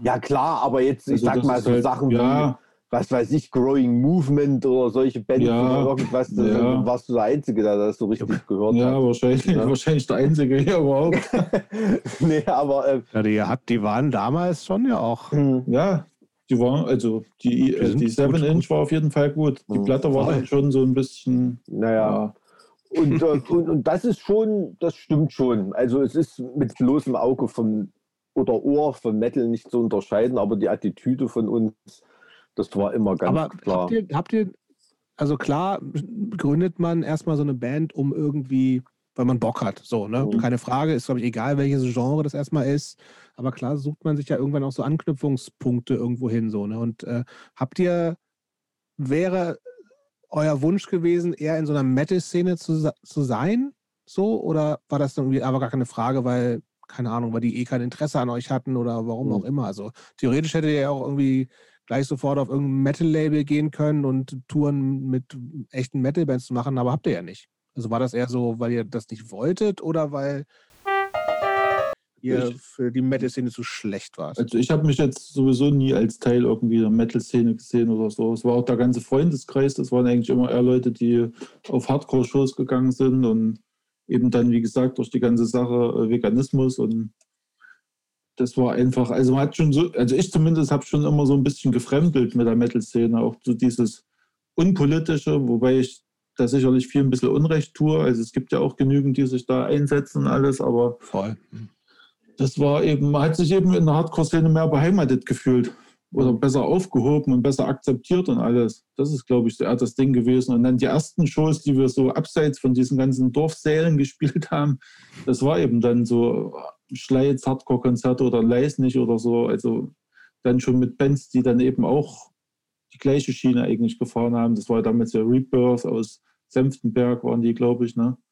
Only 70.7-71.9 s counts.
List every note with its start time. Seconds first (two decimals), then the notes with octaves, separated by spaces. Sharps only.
70.86 G4
71.14 D#5 F5
71.28 D#5 F5
71.42 G4 D5 E5
71.57 E5
71.64 D#5
71.70 D5
71.78 C#5 D#5